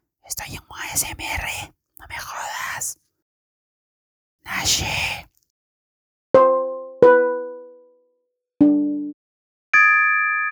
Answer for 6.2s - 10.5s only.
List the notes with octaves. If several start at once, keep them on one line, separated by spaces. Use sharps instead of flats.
C5
B4
D4
D#6 G#6 A6 D7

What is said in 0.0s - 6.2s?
estoy en un ASMR. No me jodas. Nashe.